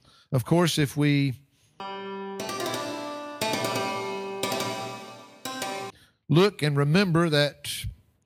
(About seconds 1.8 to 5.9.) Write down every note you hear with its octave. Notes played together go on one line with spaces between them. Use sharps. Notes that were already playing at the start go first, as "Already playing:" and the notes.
Already playing: G3
A3
G4
F4
E4
D4
A3
G3
G3
G3
G3
A3
G3
C4
G3